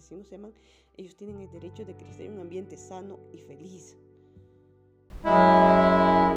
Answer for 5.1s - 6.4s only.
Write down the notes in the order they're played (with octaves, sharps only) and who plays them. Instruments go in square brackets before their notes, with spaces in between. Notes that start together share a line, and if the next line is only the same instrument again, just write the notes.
[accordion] F#2 G#3 E4